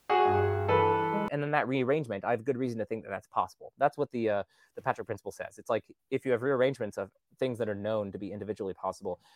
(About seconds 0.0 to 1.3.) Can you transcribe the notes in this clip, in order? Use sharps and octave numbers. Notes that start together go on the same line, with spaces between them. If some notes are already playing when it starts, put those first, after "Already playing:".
F#4 G#4
G2
E3 A4 B4
G#3